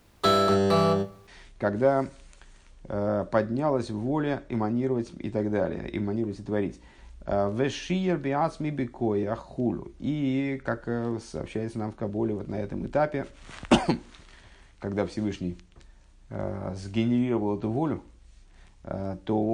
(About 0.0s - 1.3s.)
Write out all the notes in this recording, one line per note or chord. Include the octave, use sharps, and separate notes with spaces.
G2 E4
G2
E3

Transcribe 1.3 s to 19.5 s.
Когда поднялась воля эманировать и так далее, эманировать и творить. Вешиер биацми бекоя хулу. И, как э, сообщается нам в Кабуле вот на этом этапе, когда Всевышний э, сгенерировал эту волю, э, то